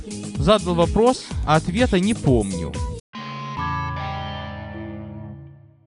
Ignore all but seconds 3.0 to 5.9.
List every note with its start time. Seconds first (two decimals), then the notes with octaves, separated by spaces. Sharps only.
3.15 C2 C#3 G#3 A3
3.57 E2 A2 C#3 A4 B5 D6 G#6
3.96 G#2 D5 G5
4.74 E4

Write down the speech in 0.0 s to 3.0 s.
Задал вопрос, а ответа не помню.